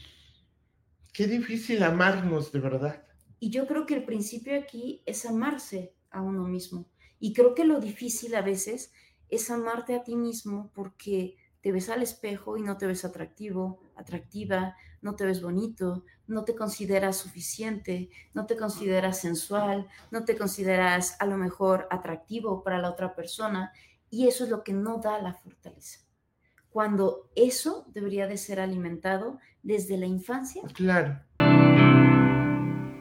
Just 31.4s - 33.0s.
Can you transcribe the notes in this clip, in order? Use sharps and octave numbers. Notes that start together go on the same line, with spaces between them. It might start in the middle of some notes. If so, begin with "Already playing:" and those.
Already playing: C2 C3 E3 D4
C2 C3 E3